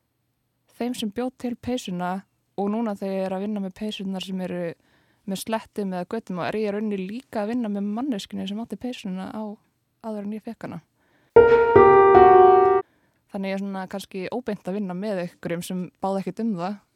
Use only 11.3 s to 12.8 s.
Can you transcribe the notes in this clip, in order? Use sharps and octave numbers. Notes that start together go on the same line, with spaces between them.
A#4
G4
F#4